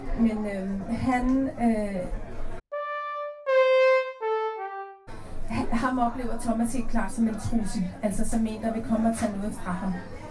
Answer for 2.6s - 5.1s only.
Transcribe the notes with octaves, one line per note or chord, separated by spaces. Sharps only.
D5
C5
A4
G4